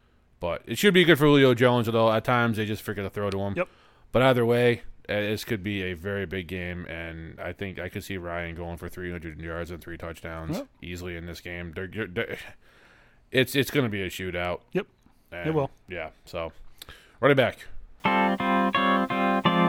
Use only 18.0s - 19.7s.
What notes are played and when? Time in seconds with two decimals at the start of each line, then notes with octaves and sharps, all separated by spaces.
18.05 G3 C4 F4 A4
18.40 G3 C4 F4
18.75 G3 C4 F4 C#5
19.10 G3 C4 F4
19.45 F3 G#3 C4 F4 D5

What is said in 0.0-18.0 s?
but it should be good for Julio Jones. Although at times they just forget to throw to him. Yep. But either way, this could be a very big game, and I think I could see Ryan going for 300 yards and three touchdowns Yep. easily in this game. They're, they're- it's it's going to be a shootout. Yep. And, will. Yeah. So, running back.